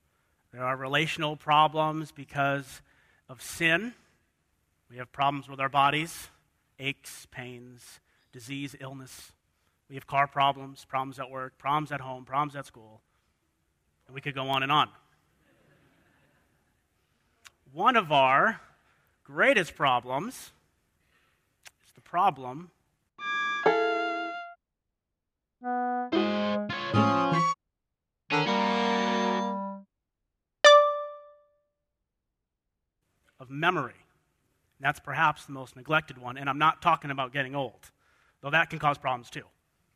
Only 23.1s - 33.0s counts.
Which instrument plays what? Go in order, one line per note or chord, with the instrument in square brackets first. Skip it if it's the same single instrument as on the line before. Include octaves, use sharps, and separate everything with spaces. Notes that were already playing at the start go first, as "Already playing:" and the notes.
[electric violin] D6 G#6
[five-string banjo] E4 G#4 A4 [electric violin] F5
[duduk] B3
[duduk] G#3 [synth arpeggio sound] E4 F#4 [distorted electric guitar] C5 D#5
[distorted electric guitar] F4 C#5
[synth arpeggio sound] A2 G#3 A3 [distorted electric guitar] F3 F4 [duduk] C#4 [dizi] D#6
[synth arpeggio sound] E3 C5 B6 [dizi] C#6
[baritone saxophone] D3 [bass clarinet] D#3 [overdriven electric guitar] C#4
[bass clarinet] G3 [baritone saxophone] A#3 [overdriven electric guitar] F#4 A#4
[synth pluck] D5 D6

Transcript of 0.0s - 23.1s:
There are relational problems because of sin. We have problems with our bodies, aches, pains, disease, illness. We have car problems, problems at work, problems at home, problems at school. And we could go on and on. One of our greatest problems is the problem